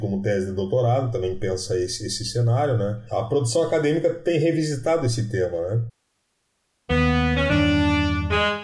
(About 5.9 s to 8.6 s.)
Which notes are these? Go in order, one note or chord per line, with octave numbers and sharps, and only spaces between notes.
D#2 B3
C#4
E2 G2 D#3 D4
G#3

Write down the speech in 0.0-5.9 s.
como tese de doutorado, também pensa esse, esse cenário, né? A produção acadêmica tem revisitado esse tema, né?